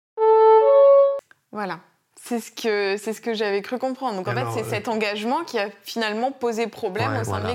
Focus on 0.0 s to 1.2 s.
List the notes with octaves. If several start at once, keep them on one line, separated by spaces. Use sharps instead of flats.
A4
C#5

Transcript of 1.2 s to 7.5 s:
Voilà. C'est ce que c'est ce que j'avais cru comprendre. Donc en fait, c'est cet engagement qui a finalement posé problème ouais, au sein voilà.